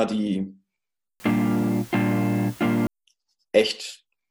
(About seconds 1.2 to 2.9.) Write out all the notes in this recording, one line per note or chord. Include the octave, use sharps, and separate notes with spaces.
A#2 G3 A#3 D4 F4
A#2 G3 A#3 D4 F4
A#2 G3 A#3 D4 F4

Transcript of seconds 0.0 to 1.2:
die